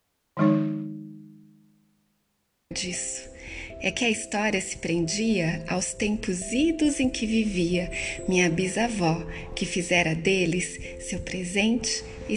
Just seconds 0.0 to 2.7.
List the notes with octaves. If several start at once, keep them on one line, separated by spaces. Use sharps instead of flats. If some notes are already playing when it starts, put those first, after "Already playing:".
D#3 F3 G#3 D#4 C#5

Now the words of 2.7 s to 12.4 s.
disso, é que a história se prendia aos tempos idos em que vivia minha bisavó, que fizera deles seu presente e